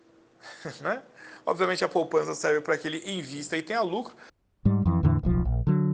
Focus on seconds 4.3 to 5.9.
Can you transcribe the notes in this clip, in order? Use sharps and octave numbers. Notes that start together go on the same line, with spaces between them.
G#2 G3
F2 E3
E2 A2 D3 E3
D1 B1 F3
A#1
D3 F#3